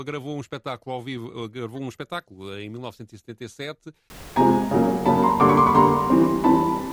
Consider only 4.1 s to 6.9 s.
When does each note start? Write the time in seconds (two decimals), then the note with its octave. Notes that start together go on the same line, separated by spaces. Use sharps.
4.36 C3 F3 G#3 G#5 A#5
4.71 C#3 F#3 A#3
5.06 C#3 F#3 A#3 A5 B5
5.23 A#5 C6
5.40 D3 G3 A#3 C6 D6
5.48 B5 C#6
5.57 C6 D6
5.66 B5 C#6
5.74 D3 G3 A#3 A#5 C6
6.10 E3 G3 C4
6.44 E3 G3 C4 A5 B5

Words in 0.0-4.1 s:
gravou um espetáculo ao vivo, gravou um espetáculo em 1977